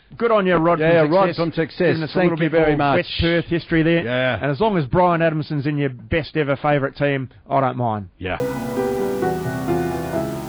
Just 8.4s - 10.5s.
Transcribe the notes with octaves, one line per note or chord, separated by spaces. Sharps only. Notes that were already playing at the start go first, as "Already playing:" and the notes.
Already playing: C2 C#3 B4
A#2
B3 G4
G3
E2 F#4
C3
E2 F4
E3
C#2 E4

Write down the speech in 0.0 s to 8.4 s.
Good on you, Rod. Yeah, Rod success. from Success. Giving us a Thank little you bit very much. West Perth history there. Yeah. And as long as Brian Adamson's in your best ever favourite team, I don't mind. Yeah.